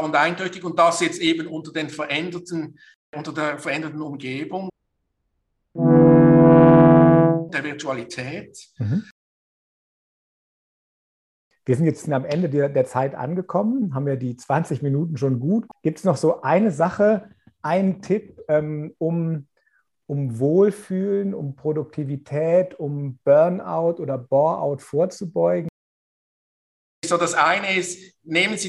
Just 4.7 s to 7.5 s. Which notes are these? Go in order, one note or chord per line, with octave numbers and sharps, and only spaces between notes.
D3 E3 B3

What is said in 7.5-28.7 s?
der Virtualität. Mhm. Wir sind jetzt am Ende der, der Zeit angekommen, haben ja die 20 Minuten schon gut. Gibt es noch so eine Sache, einen Tipp, ähm, um, um Wohlfühlen, um Produktivität, um Burnout oder Boreout vorzubeugen? So, das eine ist, nehmen Sie